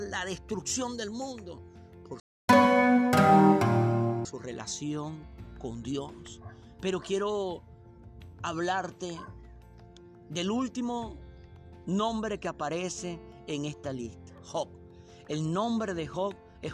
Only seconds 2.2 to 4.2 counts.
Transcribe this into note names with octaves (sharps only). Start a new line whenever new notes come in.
B3 C#5
D#3 G3
A#2